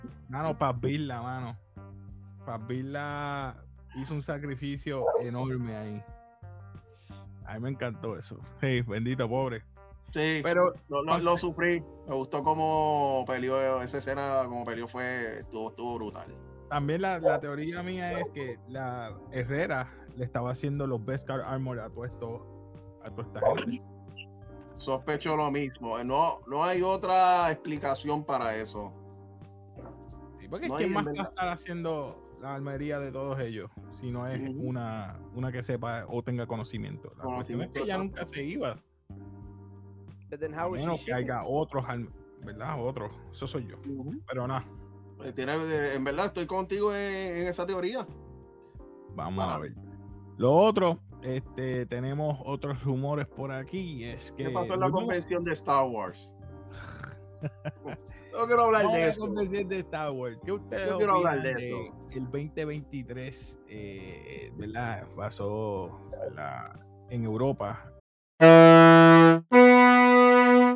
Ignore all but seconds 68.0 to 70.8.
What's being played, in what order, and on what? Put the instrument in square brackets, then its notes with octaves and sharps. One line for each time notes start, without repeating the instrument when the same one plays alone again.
[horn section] E3
B3